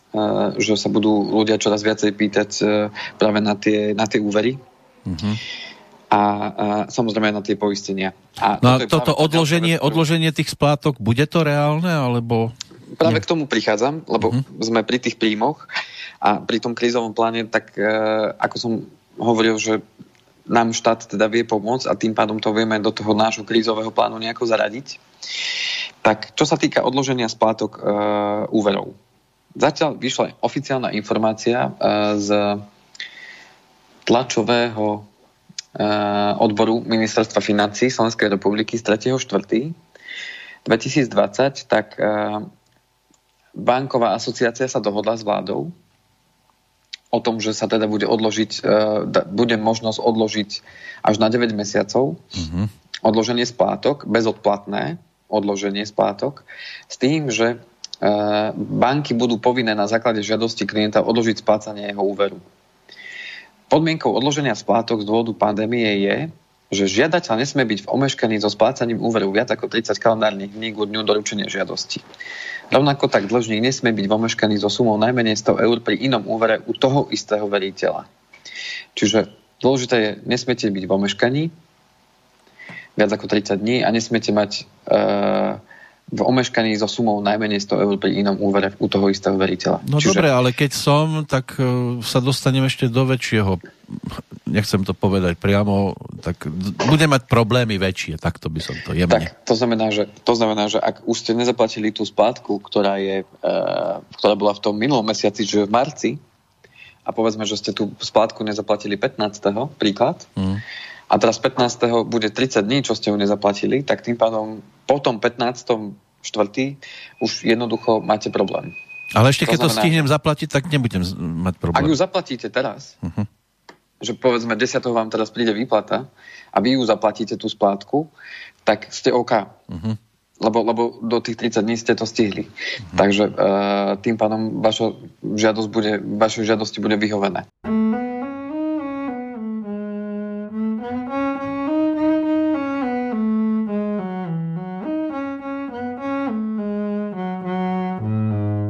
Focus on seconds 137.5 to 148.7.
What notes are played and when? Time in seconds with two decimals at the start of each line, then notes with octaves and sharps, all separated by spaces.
137.64 A3
137.93 B3
138.22 C#4
138.50 D#4
138.80 C#4
139.08 B3
139.37 A3
139.65 G#3
140.52 A3
140.81 B3
141.10 C#4
141.38 C#4
141.68 D#4
141.97 D#4
142.26 D#4
142.54 C#4
142.83 B3
143.12 A3
143.70 G#3
143.99 F#3
144.27 E3
144.56 F#3
144.84 D#4
145.13 C#4
145.42 C#4
145.72 B3
146.00 C#4
146.29 A3
146.58 G#3
147.15 F#3
147.45 F#3
148.03 A2
148.31 G#2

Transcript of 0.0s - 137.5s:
že sa budú ľudia čoraz viacej pýtať uh, práve na tie, na tie úvery Mhm. a, a samozrejme aj na tie poistenia. A No a toto práve taká odloženie, ktorú- odloženie tých splátok, bude to reálne, alebo... Práve k tomu prichádzam, lebo Mhm. uh-huh. sme pri tých príjmoch a pri tom krízovom pláne, tak e, ako som hovoril, že nám štát teda vie pomôcť a tým pádom to vieme do toho nášho krízového plánu nejako zaradiť. Tak čo sa týka odloženia splátok e, úverov. Zatiaľ vyšla oficiálna informácia e, z tlačového e, odboru Ministerstva financí Slovenskej republiky z 3.4. 2020, tak e, banková asociácia sa dohodla s vládou o tom, že sa teda bude odložiť, bude možnosť odložiť až na 9 mesiacov Mhm. odloženie splátok, bezodplatné odloženie splátok, s tým, že banky budú povinné na základe žiadosti klienta odložiť splácanie jeho úveru. Podmienkou odloženia splátok z dôvodu pandémie je, že žiadateľ nesmie byť v omeškaní so splácaním úveru viac ako 30 kalendárnych dní k dňu doručenia žiadosti. Rovnako tak dlžník nesmie byť v omeškaní so sumou najmenej 100 eur pri inom úvere u toho istého veriteľa. Čiže dôležité je, nesmiete byť v omeškaní viac ako 30 dní a nesmiete mať uh, v omeškaní so sumou najmenej 100 eur pri inom úvere u toho istého veriteľa. No Čiže... dobre, ale keď som, tak uh, sa dostanem ešte do väčšieho, nechcem to povedať priamo, tak bude mať problémy väčšie, takto by som to jemne. Tak, to znamená, že, to znamená, že ak už ste nezaplatili tú splátku, ktorá, je, uh, ktorá bola v tom minulom mesiaci, že v marci, a povedzme, že ste tú splátku nezaplatili 15. príklad, mm. A teraz 15. bude 30 dní, čo ste ju nezaplatili, tak tým pádom po tom 15. štvrtý už jednoducho máte problém. Ale ešte to keď znamená, to stihnem zaplatiť, tak nebudem mať problém. Ak ju zaplatíte teraz, uh-huh. že povedzme 10. vám teraz príde výplata a vy ju zaplatíte tú splátku, tak ste OK. Uh-huh. Lebo, lebo do tých 30 dní ste to stihli. Uh-huh. Takže uh, tým pádom vaša žiadosť bude, vašej žiadosti bude vyhovené.